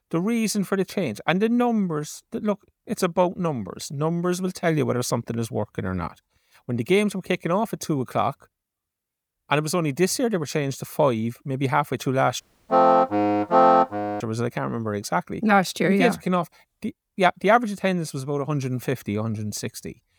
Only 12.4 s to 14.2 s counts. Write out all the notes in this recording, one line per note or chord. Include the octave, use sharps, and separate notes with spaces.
F3 A3 C4
G#2
F3 A3 C4
G#2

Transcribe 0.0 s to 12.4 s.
The reason for the change and the numbers. That look, it's about numbers. Numbers will tell you whether something is working or not. When the games were kicking off at two o'clock, and it was only this year they were changed to five, maybe halfway through last